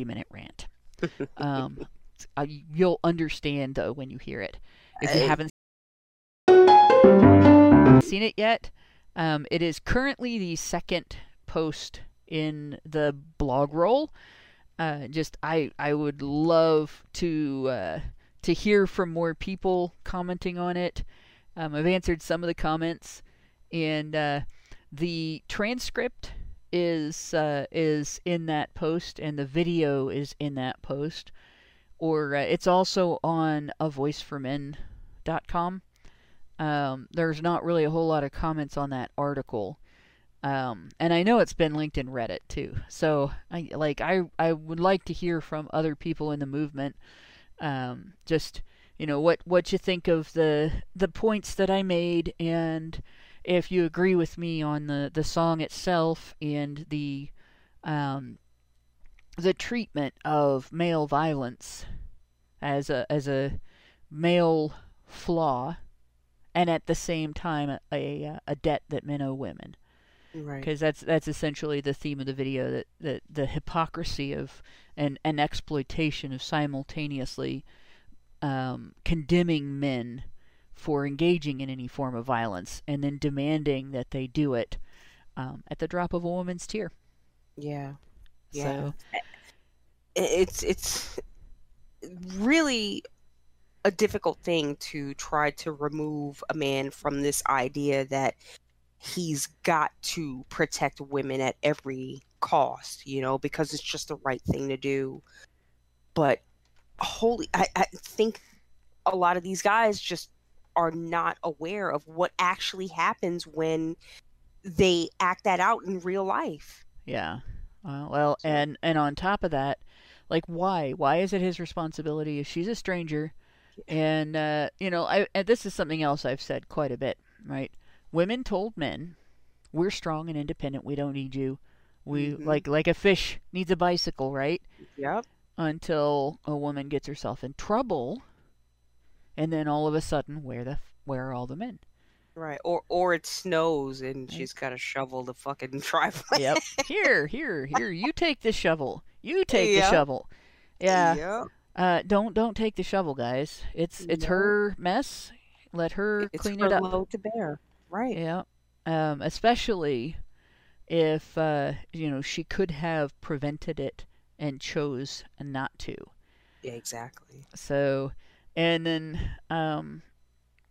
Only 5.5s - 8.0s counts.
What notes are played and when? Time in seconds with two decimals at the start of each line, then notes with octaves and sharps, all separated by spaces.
6.48 F#4
6.67 G#5
6.90 C5
7.04 G3
7.22 G2
7.45 D4
7.71 D2
7.86 C3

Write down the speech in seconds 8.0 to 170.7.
seen it yet, um, it is currently the second post in the blog roll. Uh, just I I would love to uh, to hear from more people commenting on it. Um, I've answered some of the comments, and uh, the transcript is uh, is in that post, and the video is in that post, or uh, it's also on a voice avoiceformen.com. Um, there's not really a whole lot of comments on that article. Um, and I know it's been linked in Reddit too. So I like I I would like to hear from other people in the movement. Um, just you know what what you think of the the points that I made and if you agree with me on the the song itself and the um, the treatment of male violence as a as a male flaw and at the same time a, a, a debt that men owe women Right. because that's that's essentially the theme of the video that, that the hypocrisy of and an exploitation of simultaneously um, condemning men for engaging in any form of violence and then demanding that they do it um, at the drop of a woman's tear. Yeah. Yeah. So It's it's really a difficult thing to try to remove a man from this idea that he's got to protect women at every cost, you know, because it's just the right thing to do. But holy I, I think a lot of these guys just are not aware of what actually happens when they act that out in real life. Yeah. Uh, well, and and on top of that, like why? Why is it his responsibility if she's a stranger? And uh, you know, I and this is something else I've said quite a bit, right? Women told men, "We're strong and independent. We don't need you. We Mhm. like like a fish needs a bicycle, right?" Yep. Until a woman gets herself in trouble, and then all of a sudden, where the where are all the men? Right. Or or it snows and Right. she's got to shovel the fucking driveway. Yep. here, here, here. You take the shovel. You take Yep. the shovel. Yeah. Yep. Uh, don't don't take the shovel, guys. It's it's No. her mess. Let her It's clean her it up. load to bear. Right. Yeah. Um, especially if uh, you know she could have prevented it and chose not to. Yeah, exactly. So, and then um,